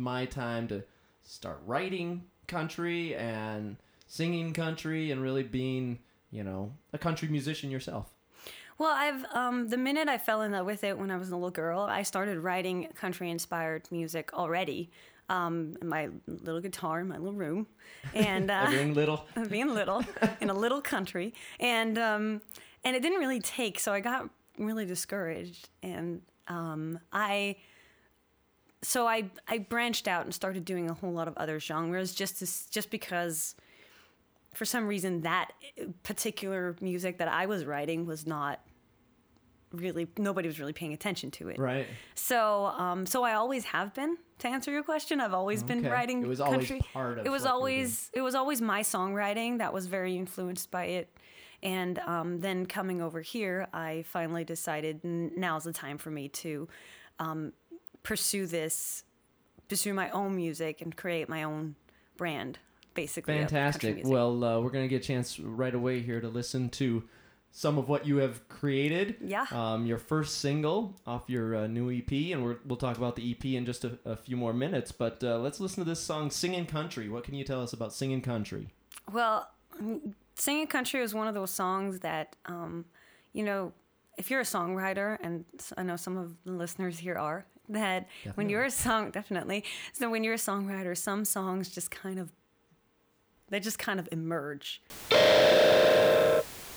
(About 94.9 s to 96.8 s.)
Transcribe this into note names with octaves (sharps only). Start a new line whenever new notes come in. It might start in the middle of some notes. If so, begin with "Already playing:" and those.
A4 A#4 C5 D5 D#5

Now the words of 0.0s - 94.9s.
my time to start writing country and singing country and really being, you know, a country musician yourself. Well, I've um, the minute I fell in love with it when I was a little girl, I started writing country-inspired music already. Um, in my little guitar in my little room, and uh, Being little. being little in a little country, and um, and it didn't really take. So I got really discouraged, and um, I so I I branched out and started doing a whole lot of other genres just to, just because for some reason that particular music that I was writing was not really nobody was really paying attention to it. Right. So, um, so I always have been. To answer your question, I've always been writing. It was always country. part of It was what you were always. It was always my songwriting that was very influenced by it. And um, then coming over here, I finally decided now's the time for me to um, pursue this, pursue my own music and create my own brand. Basically, Fantastic. Well, uh, we're going to get a chance right away here to listen to some of what you have created. Yeah. Um, your first single off your uh, new EP, and we're, we'll talk about the EP in just a, a few more minutes. But uh, let's listen to this song, Singing Country. What can you tell us about Singing Country? Well, singing country was one of those songs that, um, you know, if you're a songwriter, and I know some of the listeners here are, that definitely. when you're a song, definitely. So when you're a songwriter, some songs just kind of they just kind of emerge.